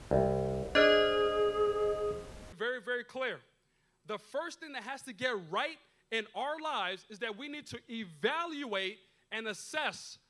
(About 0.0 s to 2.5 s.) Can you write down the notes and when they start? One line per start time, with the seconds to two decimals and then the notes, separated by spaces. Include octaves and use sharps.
0.11 C2
0.75 D4 G#4 C5 D#5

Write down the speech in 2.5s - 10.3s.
very, very clear. The first thing that has to get right in our lives is that we need to evaluate and assess